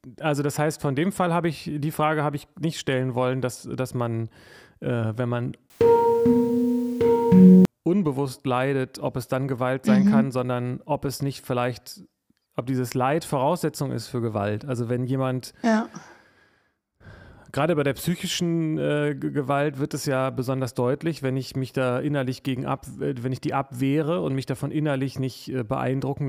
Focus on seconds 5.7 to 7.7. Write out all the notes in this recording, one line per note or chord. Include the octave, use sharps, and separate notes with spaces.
A#4
B3
A#4
F#3